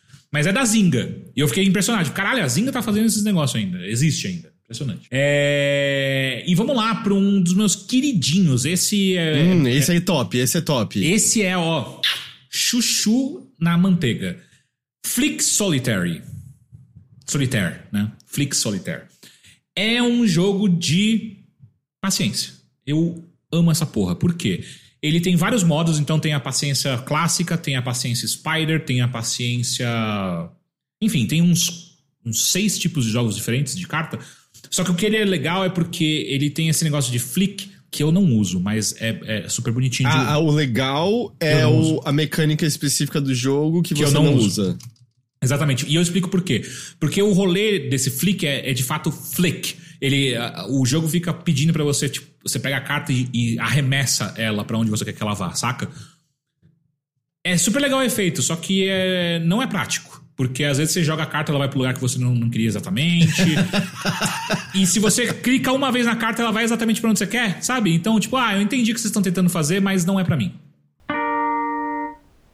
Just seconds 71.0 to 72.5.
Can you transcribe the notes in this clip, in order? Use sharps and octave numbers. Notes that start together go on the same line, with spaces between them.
D4 A#4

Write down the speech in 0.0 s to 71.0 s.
Mas é da Zinga. E eu fiquei impressionado. Caralho, a Zinga tá fazendo esses negócios ainda. Existe ainda. Impressionante. É... E vamos lá para um dos meus queridinhos. Esse é. Hum, esse aí é top, esse é top. Esse é, ó. Chuchu na manteiga. Flick Solitary. Solitaire, né? Flick Solitaire. É um jogo de paciência. Eu amo essa porra. Por quê? Ele tem vários modos, então tem a paciência clássica, tem a paciência Spider, tem a paciência. Enfim, tem uns, uns seis tipos de jogos diferentes de carta. Só que o que ele é legal é porque ele tem esse negócio de flick que eu não uso, mas é, é super bonitinho. De... Ah, o legal é o, a mecânica específica do jogo que, que você não, não usa. Exatamente. E eu explico por quê. Porque o rolê desse flick é, é de fato flick. Ele, o jogo fica pedindo para você, tipo, você pega a carta e, e arremessa ela para onde você quer que ela vá, saca? É super legal o efeito, só que é, não é prático. Porque às vezes você joga a carta, ela vai pro lugar que você não, não queria exatamente. e se você clica uma vez na carta, ela vai exatamente para onde você quer, sabe? Então, tipo, ah, eu entendi o que vocês estão tentando fazer, mas não é para mim.